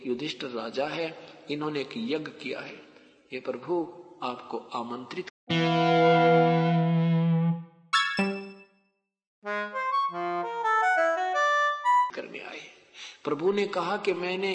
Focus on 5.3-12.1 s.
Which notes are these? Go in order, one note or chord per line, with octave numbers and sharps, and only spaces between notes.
E3 B3 F5
C#6 E6 F6 G#6 A6
G3 E7
G#3
C5
C#6
F3
A#4
A4
F#5
E4
F#4
D5
B5